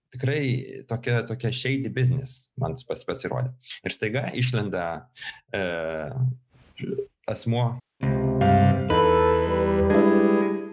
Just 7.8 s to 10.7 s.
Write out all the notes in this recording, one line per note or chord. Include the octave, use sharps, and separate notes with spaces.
C#2 C3
G2 F5
E2 D#4 A4 B4
G3
G#3 D4 E4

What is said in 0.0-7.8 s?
tikrai tokia, tokia shady business man pas, pasirodė. Ir staiga išlenda e, asmuo